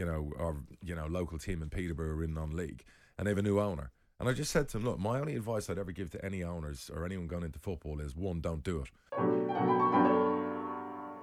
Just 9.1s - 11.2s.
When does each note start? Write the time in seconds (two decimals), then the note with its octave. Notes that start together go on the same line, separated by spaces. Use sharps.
9.12 C#5
9.17 B2 F#3 A3 D4 G4 B4
9.49 G5
9.55 B2 F#3 A3 D4 F#5 A5
9.68 G5 B5
9.79 A5 C#6
9.92 G2 F#3 B3 D4 G5 B5
10.05 A4 C#5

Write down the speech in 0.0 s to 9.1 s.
know our you know local team in Peterborough are in non-league, and they have a new owner. And I just said to him, look, my only advice I'd ever give to any owners or anyone going into football is one, don't do it.